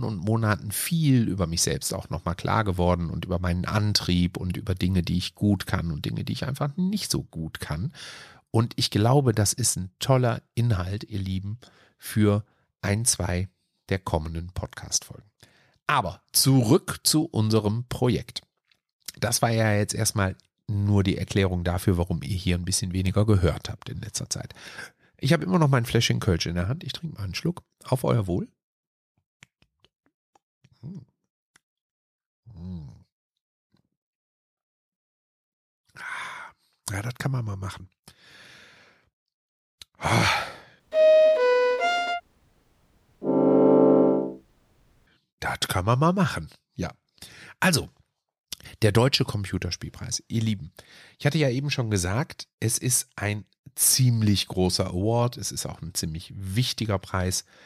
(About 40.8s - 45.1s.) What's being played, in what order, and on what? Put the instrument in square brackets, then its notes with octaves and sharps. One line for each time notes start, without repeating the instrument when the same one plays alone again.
[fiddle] D#5
B4
F5
[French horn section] D3 G3 C4 C#4 E4 A4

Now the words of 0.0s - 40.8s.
und Monaten viel über mich selbst auch nochmal klar geworden und über meinen Antrieb und über Dinge, die ich gut kann und Dinge, die ich einfach nicht so gut kann. Und ich glaube, das ist ein toller Inhalt, ihr Lieben, für ein, zwei der kommenden Podcast-Folgen. Aber zurück zu unserem Projekt. Das war ja jetzt erstmal nur die Erklärung dafür, warum ihr hier ein bisschen weniger gehört habt in letzter Zeit. Ich habe immer noch mein Fläschchen Kölsch in der Hand. Ich trinke mal einen Schluck. Auf euer Wohl. Hm. Hm. Ja, das kann man mal machen. Ah,